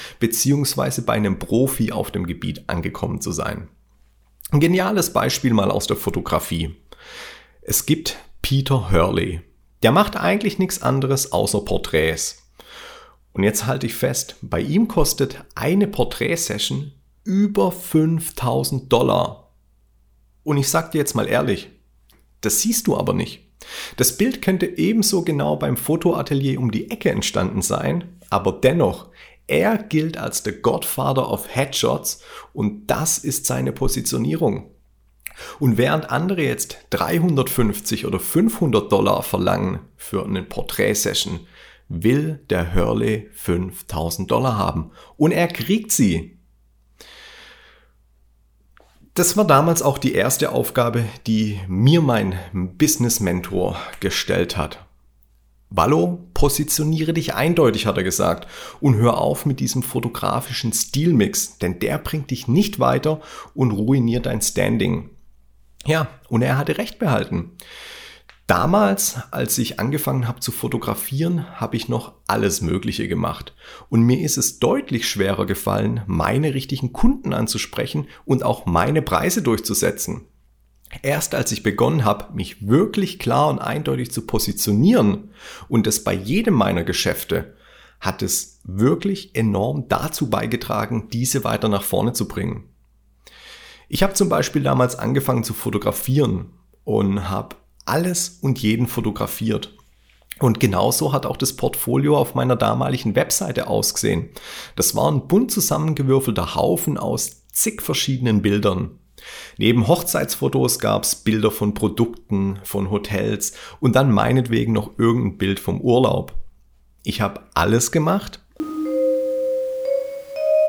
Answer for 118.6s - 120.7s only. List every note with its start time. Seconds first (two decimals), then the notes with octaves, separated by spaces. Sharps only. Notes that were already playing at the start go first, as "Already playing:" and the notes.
Already playing: D#4
118.85 C5
119.85 C#5
120.36 D#5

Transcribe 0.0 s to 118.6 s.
beziehungsweise bei einem Profi auf dem Gebiet angekommen zu sein. Ein geniales Beispiel mal aus der Fotografie. Es gibt Peter Hurley. Der macht eigentlich nichts anderes außer Porträts. Und jetzt halte ich fest, bei ihm kostet eine Porträtsession über 5000 Dollar. Und ich sag dir jetzt mal ehrlich, das siehst du aber nicht. Das Bild könnte ebenso genau beim Fotoatelier um die Ecke entstanden sein, aber dennoch, er gilt als der Godfather of Headshots und das ist seine Positionierung. Und während andere jetzt 350 oder 500 Dollar verlangen für eine Porträtsession, will der Hurley 5000 Dollar haben. Und er kriegt sie. Das war damals auch die erste Aufgabe, die mir mein Business Mentor gestellt hat. Wallo, positioniere dich eindeutig, hat er gesagt, und hör auf mit diesem fotografischen Stilmix, denn der bringt dich nicht weiter und ruiniert dein Standing. Ja, und er hatte recht behalten. Damals, als ich angefangen habe zu fotografieren, habe ich noch alles Mögliche gemacht. Und mir ist es deutlich schwerer gefallen, meine richtigen Kunden anzusprechen und auch meine Preise durchzusetzen. Erst als ich begonnen habe, mich wirklich klar und eindeutig zu positionieren und es bei jedem meiner Geschäfte, hat es wirklich enorm dazu beigetragen, diese weiter nach vorne zu bringen. Ich habe zum Beispiel damals angefangen zu fotografieren und habe alles und jeden fotografiert. Und genauso hat auch das Portfolio auf meiner damaligen Webseite ausgesehen. Das war ein bunt zusammengewürfelter Haufen aus zig verschiedenen Bildern. Neben Hochzeitsfotos gab's Bilder von Produkten, von Hotels und dann meinetwegen noch irgendein Bild vom Urlaub. Ich habe alles gemacht,